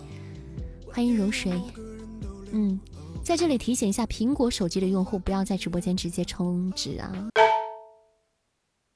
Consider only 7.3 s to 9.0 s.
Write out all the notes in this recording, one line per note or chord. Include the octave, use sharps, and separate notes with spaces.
A4 E5 A5 A#5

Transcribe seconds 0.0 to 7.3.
欢迎柔水。嗯，在这里提醒一下苹果手机的用户，不要在直播间直接充值啊，